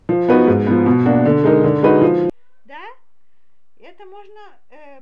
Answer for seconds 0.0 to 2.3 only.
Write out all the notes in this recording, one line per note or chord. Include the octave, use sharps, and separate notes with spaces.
F3
B3 D#4 F#4 B4
G#2
F3 B3
B2
A#3 D4 F#4
D3
G#3 D#4 A#4
D3
G#3 D#4 F#4 B4
F3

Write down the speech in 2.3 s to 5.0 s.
Да? Это можно э,